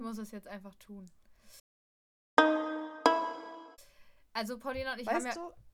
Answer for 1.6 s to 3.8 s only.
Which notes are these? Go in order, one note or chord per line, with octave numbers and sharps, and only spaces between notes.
D#4
E4